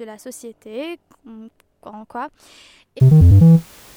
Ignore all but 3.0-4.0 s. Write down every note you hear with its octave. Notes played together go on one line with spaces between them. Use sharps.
C3
D#3
F2
G2
E3